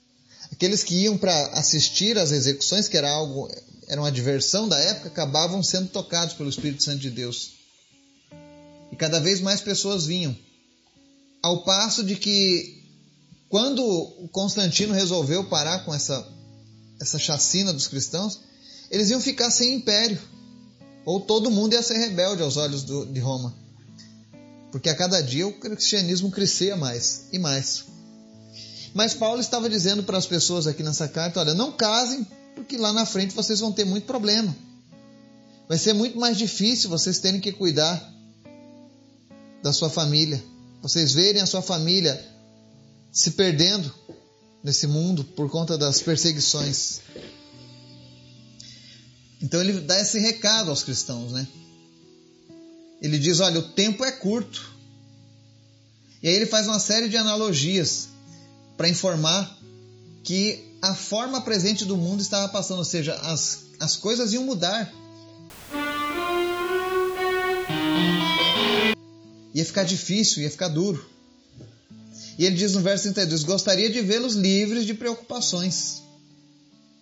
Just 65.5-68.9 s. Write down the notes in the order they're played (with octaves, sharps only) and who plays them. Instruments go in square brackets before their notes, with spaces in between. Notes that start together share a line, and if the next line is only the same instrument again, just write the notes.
[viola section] D4
F4
F#4
F#4
[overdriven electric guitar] D#3
F3
E4
C5
G#3 A#3
A3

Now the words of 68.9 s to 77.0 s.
Ia ficar difícil, ia ficar duro. E ele diz no verso 32: Gostaria de vê-los livres de preocupações.